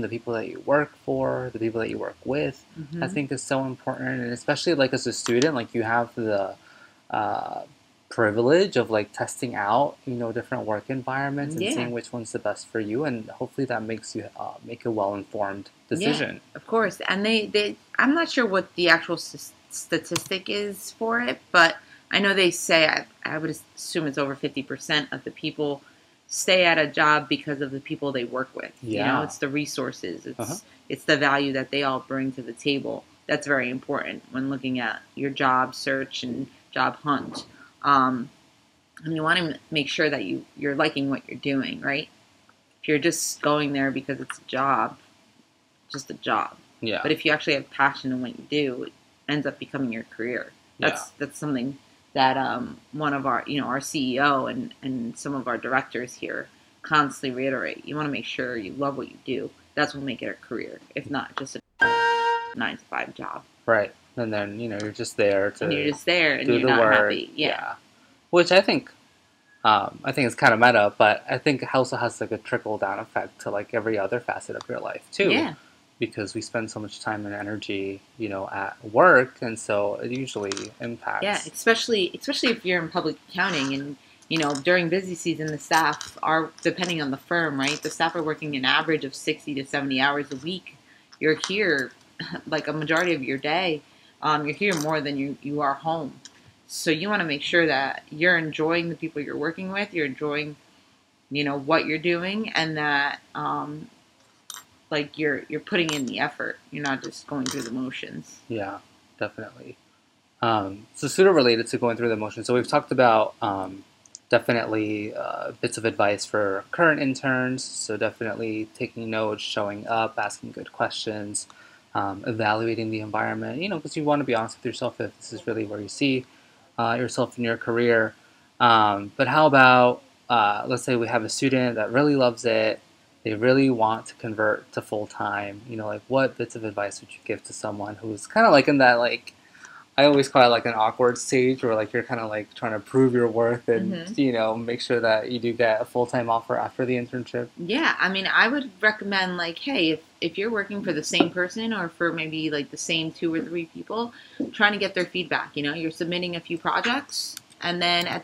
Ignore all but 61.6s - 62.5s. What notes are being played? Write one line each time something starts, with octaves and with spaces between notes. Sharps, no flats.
A#4 G6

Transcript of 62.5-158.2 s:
nine to five job. right. And then you know you're just there to and you're just there and do you're the not work. happy. Yeah. Which I think. Um, I think it's kind of meta, but I think it also has like a trickle down effect to like every other facet of your life too. Yeah. because we spend so much time and energy, you know, at work, and so it usually impacts. Yeah, especially especially if you're in public accounting and you know during busy season the staff are depending on the firm, right? The staff are working an average of 60 to 70 hours a week. You're here like a majority of your day. Um, you're here more than you you are home. So you want to make sure that you're enjoying the people you're working with, you're enjoying you know what you're doing and that um like you're you're putting in the effort. You're not just going through the motions. Yeah, definitely. Um, so sort of related to going through the motions. So we've talked about um, definitely uh, bits of advice for current interns. So definitely taking notes, showing up, asking good questions, um, evaluating the environment. You know, because you want to be honest with yourself if this is really where you see uh, yourself in your career. Um, but how about uh, let's say we have a student that really loves it, they really want to convert to full time. You know, like what bits of advice would you give to someone who's kind of like in that like I always call it like an awkward stage where like you're kind of like trying to prove your worth and Mhm. you know make sure that you do get a full time offer after the internship. Yeah, I mean, I would recommend like, hey, if if you're working for the same person or for maybe like the same two or three people, trying to get their feedback. You know, you're submitting a few projects, and then at